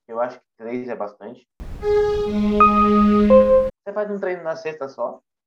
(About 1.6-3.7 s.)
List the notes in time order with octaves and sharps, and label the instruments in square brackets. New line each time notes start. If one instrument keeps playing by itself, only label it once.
[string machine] G#4
G#3
[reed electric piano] D#6
C5